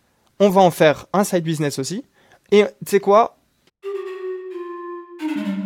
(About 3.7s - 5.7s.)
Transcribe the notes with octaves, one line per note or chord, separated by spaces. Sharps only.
G4
F#4
F#4
F4
D#4
D4
G#3
G3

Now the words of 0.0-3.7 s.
On va en faire un side business aussi. Et tu sais quoi?